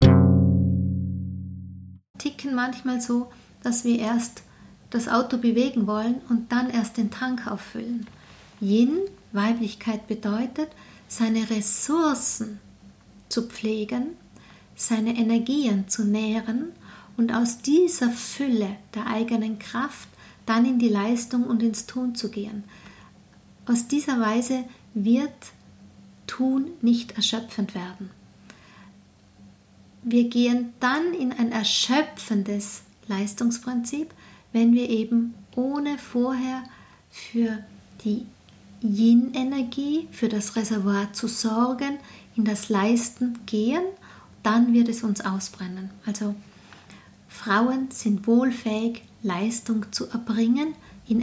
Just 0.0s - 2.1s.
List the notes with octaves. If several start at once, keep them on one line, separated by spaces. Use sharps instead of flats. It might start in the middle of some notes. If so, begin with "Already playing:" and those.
F#2 C3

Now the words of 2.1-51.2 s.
ticken manchmal so, dass wir erst das Auto bewegen wollen und dann erst den Tank auffüllen. Yin, Weiblichkeit bedeutet, seine Ressourcen zu pflegen, seine Energien zu nähren und aus dieser Fülle der eigenen Kraft dann in die Leistung und ins Tun zu gehen. Aus dieser Weise wird Tun nicht erschöpfend werden. Wir gehen dann in ein erschöpfendes Leistungsprinzip, wenn wir eben ohne vorher für die Yin-Energie, für das Reservoir zu sorgen, in das Leisten gehen, dann wird es uns ausbrennen. Also Frauen sind wohlfähig, Leistung zu erbringen in